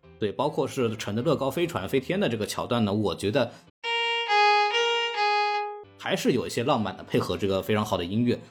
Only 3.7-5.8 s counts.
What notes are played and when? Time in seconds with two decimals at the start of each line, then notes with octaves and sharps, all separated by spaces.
3.83 A#4
4.28 G#4
4.72 A#4
5.16 G#4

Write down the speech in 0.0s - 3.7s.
对，包括是乘着乐高飞船飞天的这个桥段呢，我觉得